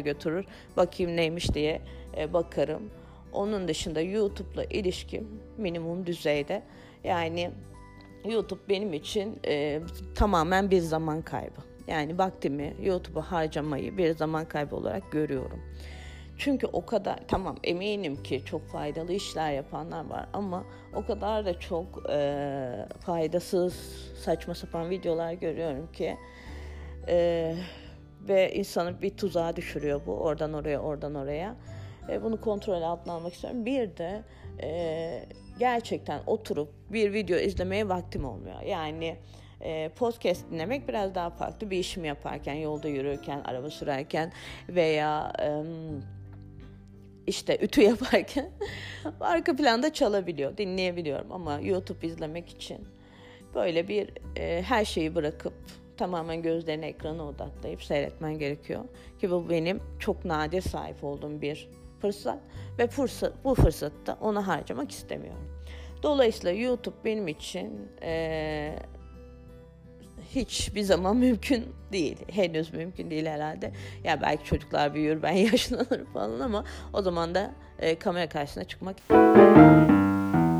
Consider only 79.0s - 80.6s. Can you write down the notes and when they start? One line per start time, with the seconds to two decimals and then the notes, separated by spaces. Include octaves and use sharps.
79.10 A3 E4 F#4 B4
79.35 G#3 A3 F4 G4 D5 D#5
79.55 D#2 A2 D#4 A#4 F5
79.89 G2
80.34 E2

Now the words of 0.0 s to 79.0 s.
götürür, bakayım neymiş diye bakarım. Onun dışında YouTube'la ilişkim minimum düzeyde. Yani YouTube benim için e, tamamen bir zaman kaybı. Yani vaktimi YouTube'a harcamayı bir zaman kaybı olarak görüyorum. Çünkü o kadar tamam eminim ki çok faydalı işler yapanlar var ama o kadar da çok e, faydasız saçma sapan videolar görüyorum ki e, ve insanı bir tuzağa düşürüyor bu oradan oraya oradan oraya. E, bunu kontrol altına almak istiyorum. Bir de e, gerçekten oturup bir video izlemeye vaktim olmuyor. Yani e, podcast dinlemek biraz daha farklı. Bir işimi yaparken, yolda yürürken, araba sürerken veya işte ütü yaparken arka planda çalabiliyor, dinleyebiliyorum. Ama YouTube izlemek için böyle bir e, her şeyi bırakıp tamamen gözlerini ekrana odaklayıp seyretmen gerekiyor. Ki bu benim çok nadir sahip olduğum bir fırsat ve fırsat, bu fırsatta onu harcamak istemiyorum. Dolayısıyla YouTube benim için e, hiçbir zaman mümkün değil. Henüz mümkün değil herhalde. Ya belki çocuklar büyür, ben yaşlanırım falan ama o zaman da e, kamera karşısına çıkmak